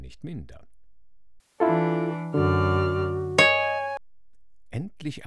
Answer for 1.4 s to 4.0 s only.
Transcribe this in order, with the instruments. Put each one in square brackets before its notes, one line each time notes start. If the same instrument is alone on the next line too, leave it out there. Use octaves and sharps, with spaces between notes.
[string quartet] E3 D4 [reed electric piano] E4 F4 A4
[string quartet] F#2 D5 F6 [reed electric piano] D3 [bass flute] F#4
[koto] C#5 [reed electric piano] D#5 [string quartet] G#5